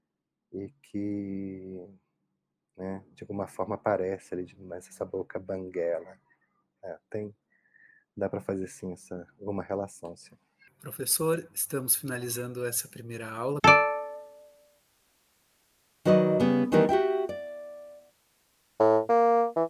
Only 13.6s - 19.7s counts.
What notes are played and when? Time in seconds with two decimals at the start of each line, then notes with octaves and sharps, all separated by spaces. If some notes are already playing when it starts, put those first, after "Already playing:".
13.64 A4 D5
16.05 D#3 F#3 B4 D5 D#5
16.40 C#3 G3 B3
16.72 D#3 E3 G3 A3 B3 A#4
16.89 F#4 G4 E5 G5
17.29 D5
18.80 A2
19.09 A#3
19.56 E3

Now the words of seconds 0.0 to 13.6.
e que, né, de alguma forma aparece ali mais essa boca banguela. É, tem, dá para fazer sim essa uma relação, sim. Professor, estamos finalizando essa primeira aula.